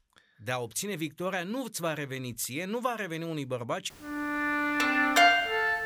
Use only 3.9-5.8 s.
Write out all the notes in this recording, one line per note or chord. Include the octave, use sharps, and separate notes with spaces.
D4
C4
F5 G6
A4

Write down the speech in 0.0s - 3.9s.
de a obține victoria nu îți va reveni ție, nu va reveni unui bărbat, ci